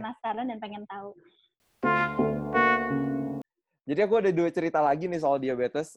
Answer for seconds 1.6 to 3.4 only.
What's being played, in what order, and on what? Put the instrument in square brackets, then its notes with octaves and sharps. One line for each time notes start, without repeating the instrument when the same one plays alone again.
[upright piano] D2 [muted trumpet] F4
[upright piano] D2
[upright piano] A#3 [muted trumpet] F#4
[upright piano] C#3